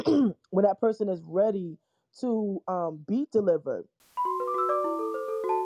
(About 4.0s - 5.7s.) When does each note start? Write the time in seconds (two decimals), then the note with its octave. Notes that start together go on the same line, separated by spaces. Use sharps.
4.17 B5
4.25 F#4 C6
4.40 B4
4.47 D6
4.54 F#4 E6
4.69 D5 D6
4.84 E4
4.99 A4
5.14 C5
5.28 A4
5.44 F#4
5.49 A5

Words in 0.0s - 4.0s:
when that person is ready to um be delivered.